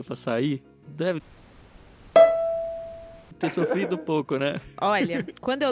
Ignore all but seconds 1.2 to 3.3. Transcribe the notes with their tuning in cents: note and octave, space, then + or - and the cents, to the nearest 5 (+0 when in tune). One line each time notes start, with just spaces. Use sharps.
E5 +10